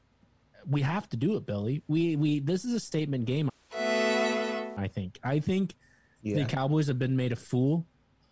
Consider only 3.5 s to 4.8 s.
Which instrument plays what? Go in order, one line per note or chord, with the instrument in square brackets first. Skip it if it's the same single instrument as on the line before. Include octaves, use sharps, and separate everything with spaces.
[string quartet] A3 B3 F#4 A4 B4 E5